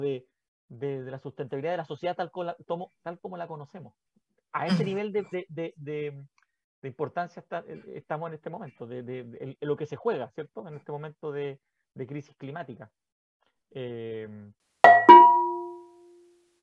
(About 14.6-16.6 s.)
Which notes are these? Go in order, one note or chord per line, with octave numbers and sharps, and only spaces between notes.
F5
F4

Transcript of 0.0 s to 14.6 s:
de de, la sustentabilidad de la sociedad tal como la, tal como la conocemos. A ese nivel de, de, de importancia está, estamos en este momento, de, lo que se juega, ¿cierto? En este momento de, crisis climática. Eh,